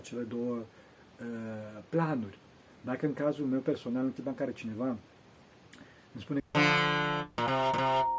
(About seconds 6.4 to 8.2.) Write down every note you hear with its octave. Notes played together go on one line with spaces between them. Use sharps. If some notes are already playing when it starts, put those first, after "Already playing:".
D3 F3
A#2
C3
A#2
C3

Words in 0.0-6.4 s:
cele două uh, planuri. Dacă în cazul meu personal, în clipa în care cineva îmi spune